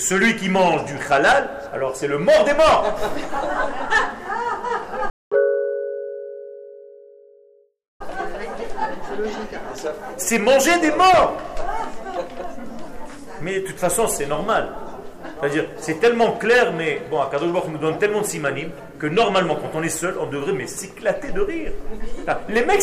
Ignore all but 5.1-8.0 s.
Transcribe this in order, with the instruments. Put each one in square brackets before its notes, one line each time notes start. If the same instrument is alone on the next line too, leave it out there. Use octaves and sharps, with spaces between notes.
[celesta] G#4 A#4 C#5 F#6